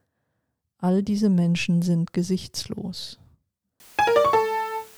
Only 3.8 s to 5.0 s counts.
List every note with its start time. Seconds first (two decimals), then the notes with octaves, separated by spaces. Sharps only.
3.99 G#5
4.07 A#4
4.16 D5
4.25 C#6
4.33 A4